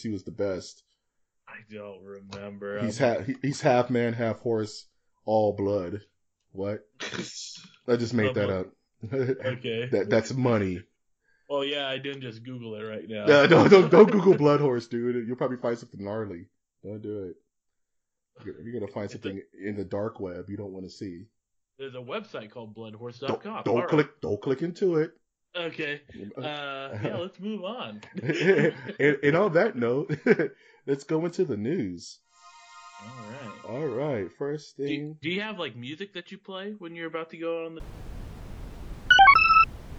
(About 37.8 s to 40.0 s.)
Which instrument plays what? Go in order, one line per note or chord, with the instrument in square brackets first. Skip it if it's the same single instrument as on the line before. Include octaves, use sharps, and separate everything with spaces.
[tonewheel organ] F#6
G5
C#6
E6